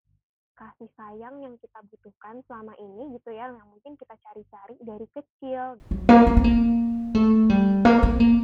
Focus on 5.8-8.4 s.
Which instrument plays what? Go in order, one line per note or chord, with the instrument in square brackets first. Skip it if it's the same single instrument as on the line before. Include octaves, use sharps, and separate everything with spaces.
[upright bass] F#3
A#3
A#3
C4
A#3
A3
G3
A#3
C4
A#3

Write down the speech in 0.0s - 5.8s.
kasih sayang yang kita butuhkan selama ini gitu ya, yang mungkin kita cari-cari dari kecil